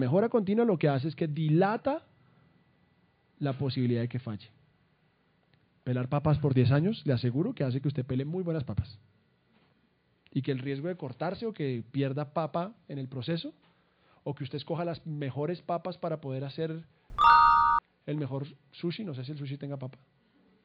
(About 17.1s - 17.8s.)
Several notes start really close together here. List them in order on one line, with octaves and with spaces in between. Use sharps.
D6 D#6 A#5 F6 F#6